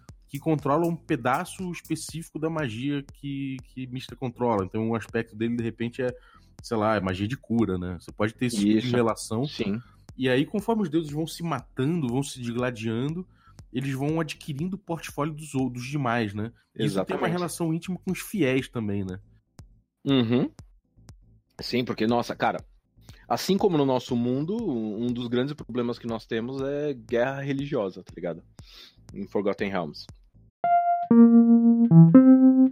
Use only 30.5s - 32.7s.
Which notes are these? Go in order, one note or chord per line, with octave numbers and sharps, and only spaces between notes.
F5
A#3
E3
C4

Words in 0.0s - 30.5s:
que controla um pedaço específico da magia que, que Mistra controla. Então, um aspecto dele, de repente, é, sei lá, é magia de cura, né? Você pode ter esse tipo de Isso. relação. Sim. E aí, conforme os deuses vão se matando, vão se digladiando, eles vão adquirindo o portfólio dos outros demais, né? Isso tem uma Exatamente. relação íntima com os fiéis também, né? Uhum. Sim, porque, nossa, cara, assim como no nosso mundo, um dos grandes problemas que nós temos é guerra religiosa, tá ligado? Em Forgotten Realms.